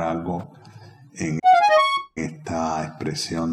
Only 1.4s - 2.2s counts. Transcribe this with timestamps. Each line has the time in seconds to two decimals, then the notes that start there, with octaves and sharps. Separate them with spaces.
1.45 F#5
1.53 F5
1.61 G#5
1.69 D#5
1.77 C#6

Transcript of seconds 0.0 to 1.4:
algo en